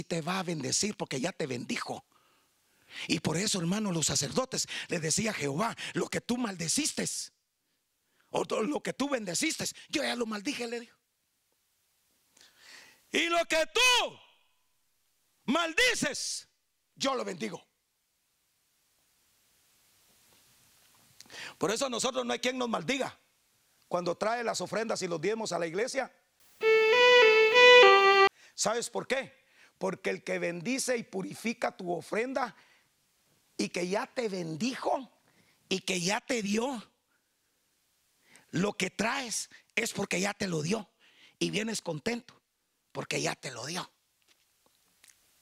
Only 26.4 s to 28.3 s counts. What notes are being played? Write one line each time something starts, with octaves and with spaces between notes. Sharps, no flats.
A4
B4
A4
B4
G4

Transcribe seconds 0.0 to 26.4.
te va a bendecir porque ya te bendijo. Y por eso, hermano, los sacerdotes le decía a Jehová, lo que tú maldeciste, o lo que tú bendeciste, yo ya lo maldije, le dijo. Y lo que tú maldices, yo lo bendigo. Por eso nosotros no hay quien nos maldiga cuando trae las ofrendas y los diezmos a la iglesia.